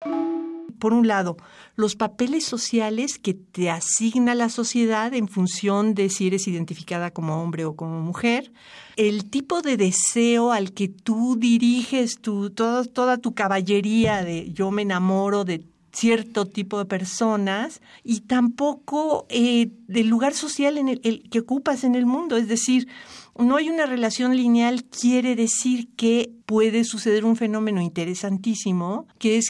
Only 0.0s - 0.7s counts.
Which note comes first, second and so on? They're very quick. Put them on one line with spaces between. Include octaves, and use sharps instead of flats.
E5 D4 E4 G#5